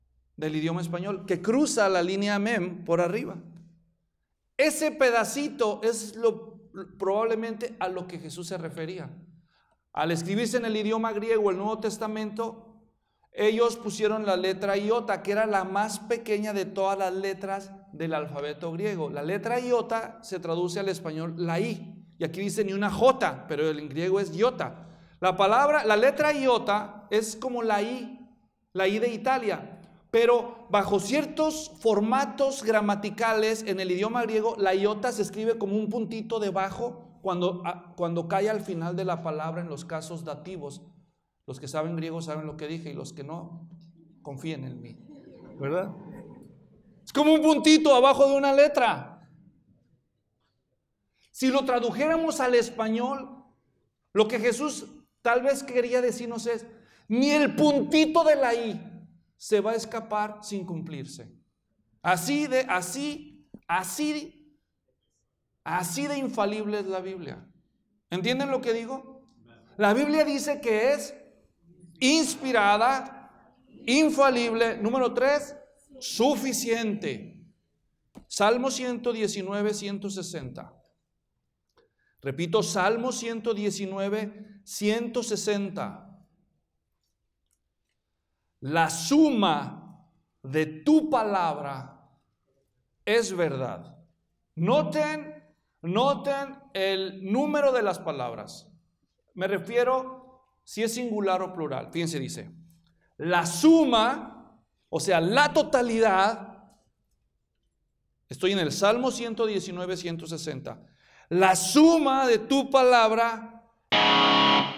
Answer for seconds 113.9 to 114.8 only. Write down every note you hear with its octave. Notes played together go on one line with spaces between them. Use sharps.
G#2 C#3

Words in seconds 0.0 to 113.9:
del idioma español, que cruza la línea mem por arriba. Ese pedacito es lo probablemente a lo que Jesús se refería. Al escribirse en el idioma griego el Nuevo Testamento, ellos pusieron la letra iota, que era la más pequeña de todas las letras del alfabeto griego. La letra iota se traduce al español la i, y aquí dice ni una j, pero en griego es iota. La palabra, la letra iota es como la I, la I de Italia, pero bajo ciertos formatos gramaticales en el idioma griego, la iota se escribe como un puntito debajo cuando, cuando cae al final de la palabra en los casos dativos. Los que saben griego saben lo que dije y los que no, confíen en mí. ¿Verdad? Es como un puntito abajo de una letra. Si lo tradujéramos al español, lo que Jesús Tal vez quería decirnos es, ni el puntito de la I se va a escapar sin cumplirse. Así de, así, así, así de infalible es la Biblia. ¿Entienden lo que digo? La Biblia dice que es inspirada, infalible, número tres, suficiente. Salmo 119, 160. Repito, Salmo 119, 160. La suma de tu palabra es verdad. Noten, noten el número de las palabras. Me refiero si es singular o plural. Fíjense, dice, la suma, o sea, la totalidad, estoy en el Salmo 119, 160. La suma de tu palabra